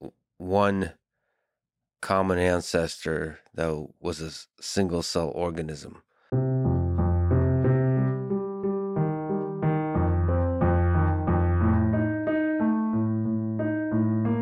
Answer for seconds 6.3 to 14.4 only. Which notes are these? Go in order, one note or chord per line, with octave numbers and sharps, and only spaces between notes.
C3
F2
F2
C3
C3
G3
G3
G3
D#3
G3
D#3
F2
C4
F2
D#3
F2
A2
D#4
D#4
A3
A2
A2
D#4
A2
A#3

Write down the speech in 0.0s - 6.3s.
one common ancestor that was a single cell organism